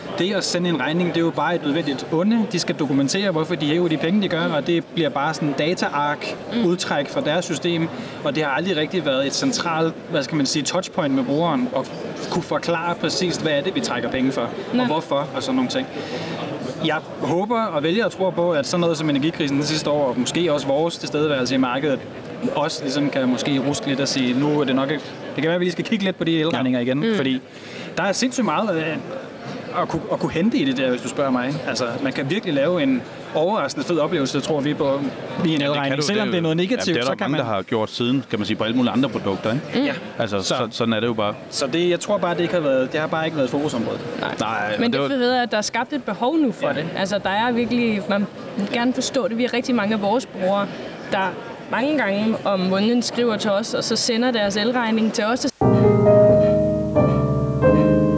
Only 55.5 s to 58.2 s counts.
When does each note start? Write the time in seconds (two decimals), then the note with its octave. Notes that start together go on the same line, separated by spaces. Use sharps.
55.61 C2 A#2 F3 G#3 G4
55.83 G#4
56.06 D#5
56.28 D#2 D#3 G#3
56.95 D2 C3 G3 D5
57.62 D#2 D3 G#3 C5